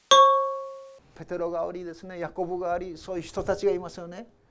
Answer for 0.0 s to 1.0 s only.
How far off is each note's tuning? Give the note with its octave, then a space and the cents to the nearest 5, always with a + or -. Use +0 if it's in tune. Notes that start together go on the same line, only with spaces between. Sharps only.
C5 +45 C#6 +0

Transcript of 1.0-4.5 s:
ペテロがおりですねヤコブがおりそういう人たちがいますよね。